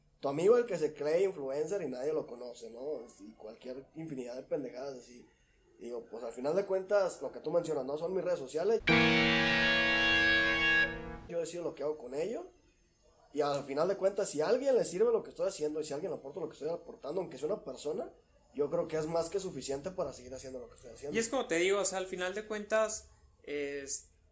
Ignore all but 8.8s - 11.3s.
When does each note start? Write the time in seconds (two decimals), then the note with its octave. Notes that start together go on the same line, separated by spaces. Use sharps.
8.89 E3 A#3 C#5 G5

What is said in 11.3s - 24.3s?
yo decido lo que hago con ellos. Y al final de cuentas, si a alguien le sirve lo que estoy haciendo y si alguien aporta lo que estoy aportando, aunque sea una persona, yo creo que es más que suficiente para seguir haciendo lo que estoy haciendo. Y es como te digo, o sea, al final de cuentas, es,